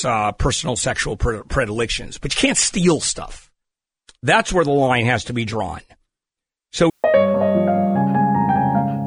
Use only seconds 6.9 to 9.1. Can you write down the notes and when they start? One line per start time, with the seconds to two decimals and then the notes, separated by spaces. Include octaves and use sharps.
7.04 D#5
7.14 G2 C#5
7.34 G2
7.41 D#5
7.55 F3
7.68 F5
7.75 G2
7.94 C#3 G#5
8.14 G#3 G#5
8.35 F2 A#5
8.49 G5
8.56 C#3 G#5
8.75 G#2 F5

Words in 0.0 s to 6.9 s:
uh, personal sexual predilections? But you can't steal stuff. That's where the line has to be drawn. So